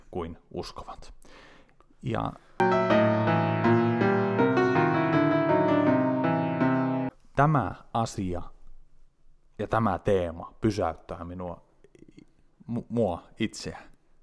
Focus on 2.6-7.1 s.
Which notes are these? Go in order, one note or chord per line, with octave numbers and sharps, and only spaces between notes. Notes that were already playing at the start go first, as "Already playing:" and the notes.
Already playing: A#2 F#3 G5
E5
A2 D#5
E3
A#2
G3
C3 A#4
F#4
D#3 F4
E4
D3 E4
E4
F#3 D#4
D4
C3 D#4
E3
C3